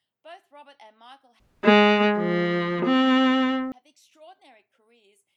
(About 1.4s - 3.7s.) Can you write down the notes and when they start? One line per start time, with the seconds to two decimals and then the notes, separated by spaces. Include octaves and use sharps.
1.64 G#3
2.18 F3
2.85 C4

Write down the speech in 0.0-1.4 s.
Both Robert and Michael